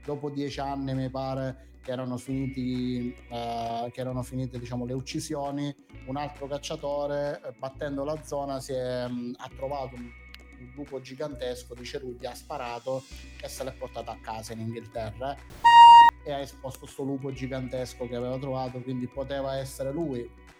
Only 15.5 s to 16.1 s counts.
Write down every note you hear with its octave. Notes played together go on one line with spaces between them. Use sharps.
A#5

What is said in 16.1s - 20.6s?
e ha esposto questo lupo gigantesco che aveva trovato, quindi poteva essere lui.